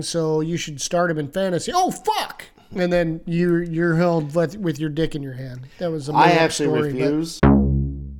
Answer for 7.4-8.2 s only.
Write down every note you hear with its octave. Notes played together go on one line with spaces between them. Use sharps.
C#2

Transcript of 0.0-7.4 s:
So you should start him in fantasy. Oh fuck! And then you're you're held with, with your dick in your hand. That was a I actually story, but, refuse.